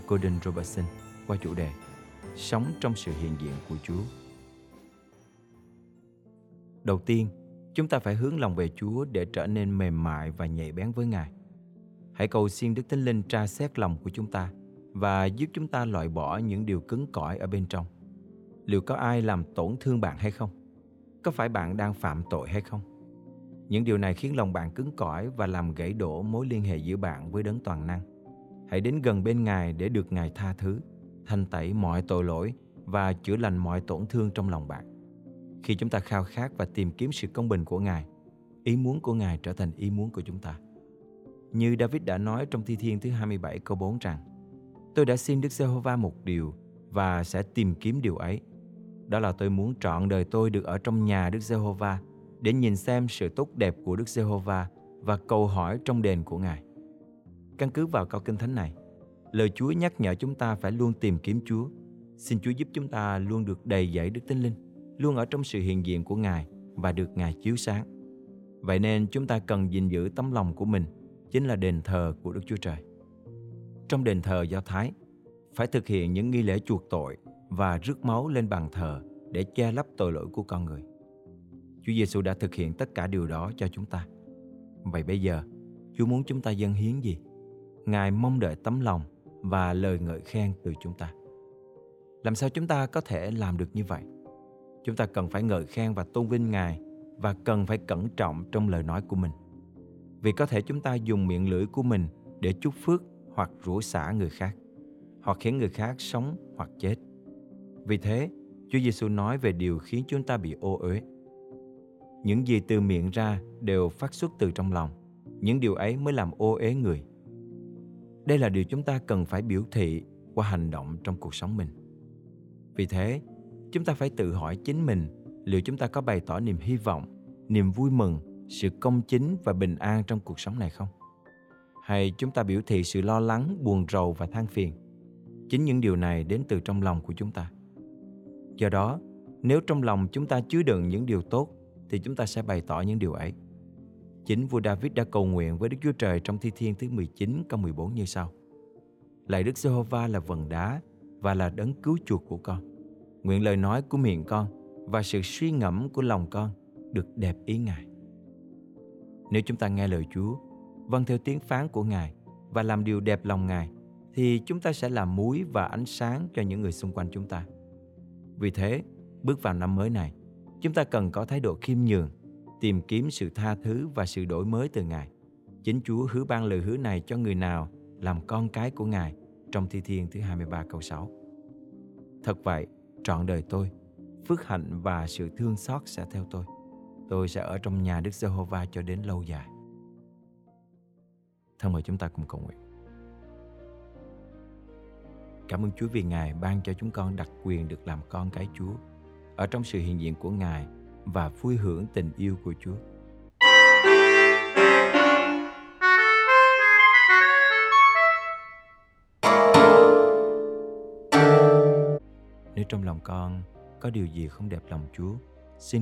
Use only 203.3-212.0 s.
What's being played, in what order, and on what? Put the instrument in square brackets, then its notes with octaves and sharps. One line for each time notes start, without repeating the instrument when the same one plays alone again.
[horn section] G2 C4 B5
A2 G4
C3 F3 G3 C#4
G2 C#4 D4 F4 F#4
[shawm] F#4
A4
C5
G#4
C6
B5
F#4
C#5
A4
C#6
E5
[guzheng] G#3 A#3 E4 C#5 D5
A3 A#3 D4 E4 F4 G#4
D3 D#3 G4 A4 D5 E5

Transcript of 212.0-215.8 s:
Nếu trong lòng con có điều gì không đẹp lòng Chúa, xin